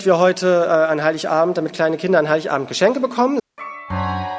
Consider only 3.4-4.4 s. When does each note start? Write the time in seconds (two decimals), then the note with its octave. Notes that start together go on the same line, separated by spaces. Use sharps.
3.58 D5 E5 C#6
3.90 F#2 F#3 D4 C5 G#5 A#5 B5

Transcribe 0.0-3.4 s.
wir heute äh, an Heiligabend, damit kleine Kinder an Heiligabend Geschenke bekommen,